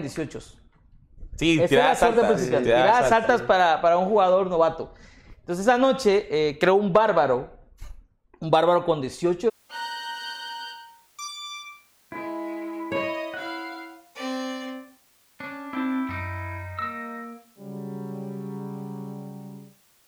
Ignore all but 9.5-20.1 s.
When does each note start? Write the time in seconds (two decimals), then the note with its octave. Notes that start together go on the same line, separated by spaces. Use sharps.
9.71 A#5 F#6 G6
11.19 D6
12.12 G#3 E4
12.92 C#5 D#5
13.34 E4 F5 F#5
14.15 C4 D5
15.40 C#4 D4
15.73 C4 D#4 E4 G5 A5
16.09 F#2 G3 D#4
16.79 A#3 E6 A#6
17.57 C#3 F#3 G3